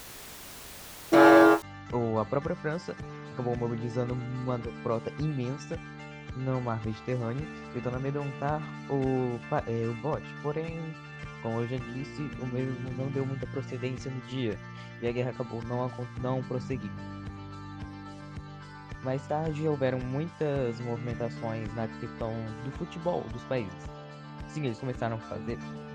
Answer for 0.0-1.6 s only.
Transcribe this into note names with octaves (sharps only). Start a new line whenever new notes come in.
A#2 C#3 E4